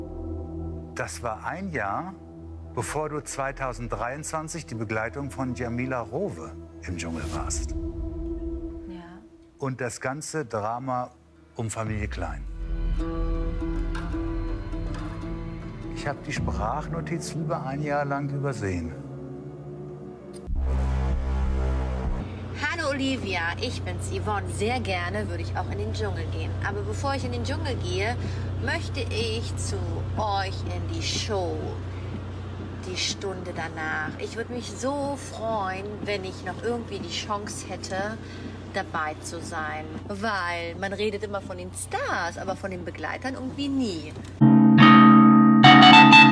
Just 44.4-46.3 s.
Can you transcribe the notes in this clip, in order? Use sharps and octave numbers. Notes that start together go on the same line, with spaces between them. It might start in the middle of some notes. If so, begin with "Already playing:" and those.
Already playing: C#3 A3 D#4
C#3 A3 D#4
C#3 A3 D#4 F#5
F#5
A5
A5